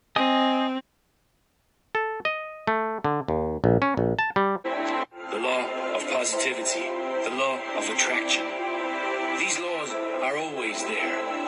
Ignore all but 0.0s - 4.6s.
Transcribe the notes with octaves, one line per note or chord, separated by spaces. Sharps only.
C4 D#5 G#5 D#6
A4
D#5
A3
D3
D#2
A#1
C#4
A#1
A5
G3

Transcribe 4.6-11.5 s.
The law of positivity, the law of attraction. These laws are always there.